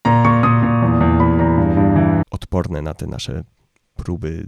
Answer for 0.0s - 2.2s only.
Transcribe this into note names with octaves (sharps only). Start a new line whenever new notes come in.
A#2 A#5
A#2 C#6
A#2 D#6
A#2
E2
E2
E2 B5
E2 A#5
G2
G2
E3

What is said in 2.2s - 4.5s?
odporne na te nasze próby